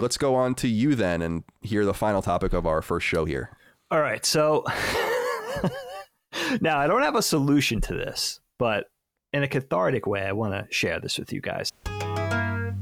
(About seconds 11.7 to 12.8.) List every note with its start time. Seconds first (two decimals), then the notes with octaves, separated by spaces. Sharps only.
11.86 G2 G#4
12.00 E3
12.16 E4
12.31 A#3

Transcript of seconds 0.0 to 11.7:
Let's go on to you then and hear the final topic of our first show here. All right. So now I don't have a solution to this, but in a cathartic way, I want to share this with you guys.